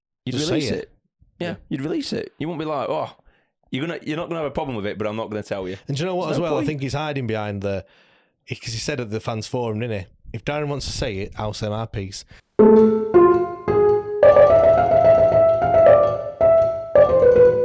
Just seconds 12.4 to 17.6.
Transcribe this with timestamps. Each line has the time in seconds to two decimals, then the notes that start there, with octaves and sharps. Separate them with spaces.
12.59 A3
13.14 F4
13.68 G#4
14.23 D5
14.36 D5
14.50 E5
14.63 E5
14.78 F5
14.91 E5
15.04 E5
15.18 E5
15.32 E5
15.62 F5
15.74 E5
15.86 D5
16.41 E5
16.95 D5
17.09 C5
17.22 B4
17.36 B4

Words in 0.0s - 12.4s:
You'd Just release it. it. Yeah, you'd release it. You wouldn't be like, oh, you're gonna, you're not gonna have a problem with it, but I'm not gonna tell you. And do you know what? There's as no well, I think he's hiding behind the because he said at the fans forum, didn't he? If Darren wants to say it, I'll say my piece.